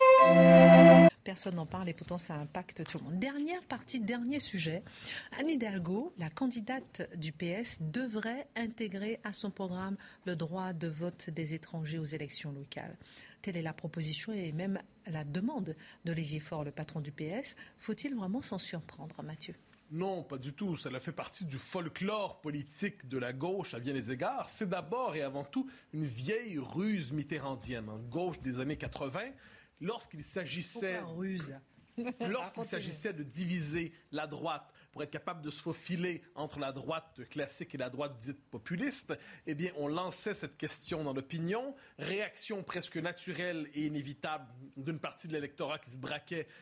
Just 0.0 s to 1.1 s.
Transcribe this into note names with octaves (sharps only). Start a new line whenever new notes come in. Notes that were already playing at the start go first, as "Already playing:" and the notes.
Already playing: C5
F3 C4 E4 E5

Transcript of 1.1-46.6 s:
Personne n'en parle et pourtant ça impacte tout le monde. Dernière partie, dernier sujet. Anne Hidalgo, la candidate du PS, devrait intégrer à son programme le droit de vote des étrangers aux élections locales. Telle est la proposition et même la demande d'Olivier Faure, le patron du PS. Faut-il vraiment s'en surprendre, Mathieu? Non, pas du tout. Cela fait partie du folklore politique de la gauche à bien des égards. C'est d'abord et avant tout une vieille ruse mitterrandienne, en gauche des années 80, lorsqu'il s'agissait... ruse? Lorsqu'il s'agissait de diviser la droite pour être capable de se faufiler entre la droite classique et la droite dite populiste, eh bien, on lançait cette question dans l'opinion. Réaction presque naturelle et inévitable d'une partie de l'électorat qui se braquait